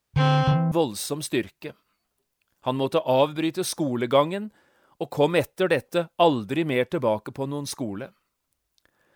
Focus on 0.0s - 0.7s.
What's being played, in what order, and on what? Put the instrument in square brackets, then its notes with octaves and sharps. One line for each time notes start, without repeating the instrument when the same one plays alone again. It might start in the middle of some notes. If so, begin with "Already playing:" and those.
[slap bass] D3 [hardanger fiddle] C4
[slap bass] D3
E3